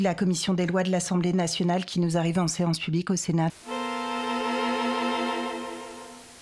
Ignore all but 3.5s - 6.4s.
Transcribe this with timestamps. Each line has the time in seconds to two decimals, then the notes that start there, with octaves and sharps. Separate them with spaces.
3.65 B3 F4 A4 A#4 C5